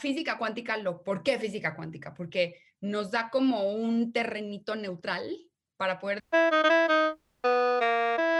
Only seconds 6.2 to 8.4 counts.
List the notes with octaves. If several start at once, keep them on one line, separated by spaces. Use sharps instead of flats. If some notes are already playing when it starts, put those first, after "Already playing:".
E4
D#4
D#4
E4
D#4
B3
A#3
E4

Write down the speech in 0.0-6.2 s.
física cuántica, lo, ¿por qué física cuántica? Porque nos da como un terrenito neutral para poder